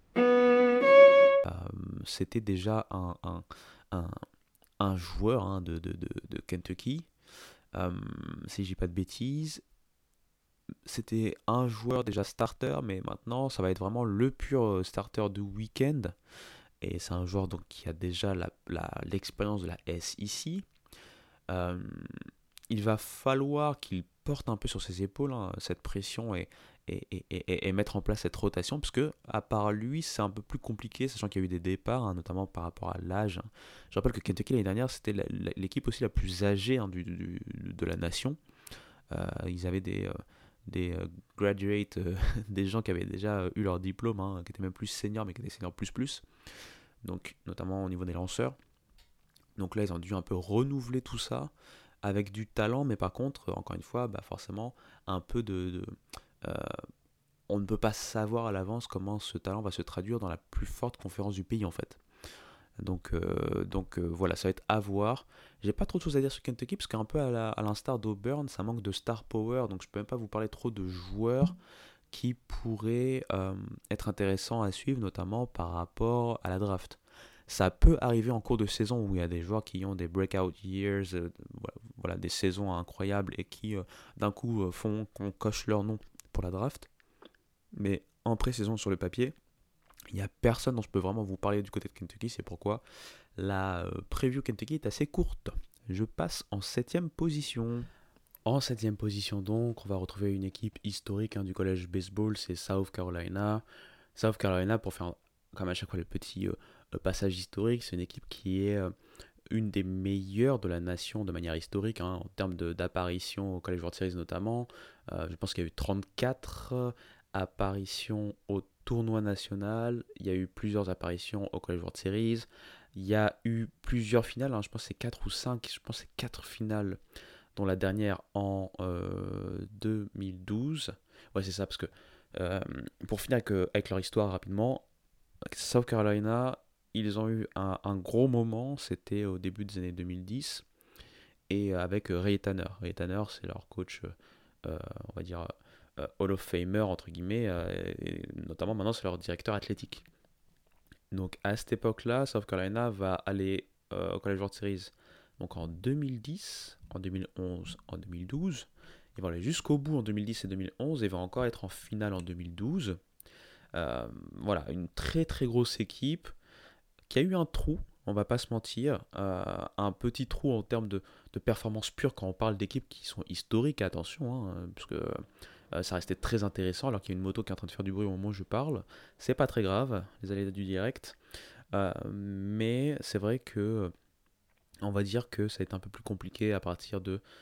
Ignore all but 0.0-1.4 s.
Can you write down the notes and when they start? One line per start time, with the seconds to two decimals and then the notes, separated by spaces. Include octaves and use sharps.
0.15 B3
0.84 C#5